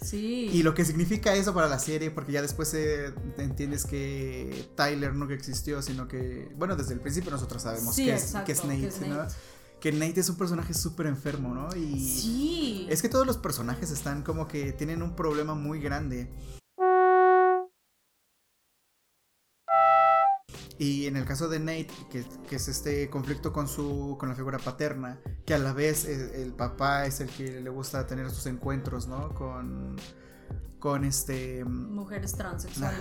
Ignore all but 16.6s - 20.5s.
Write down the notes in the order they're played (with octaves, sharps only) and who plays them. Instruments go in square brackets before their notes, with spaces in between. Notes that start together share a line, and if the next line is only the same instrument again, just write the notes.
[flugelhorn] F#4
[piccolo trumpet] E5 [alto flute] G5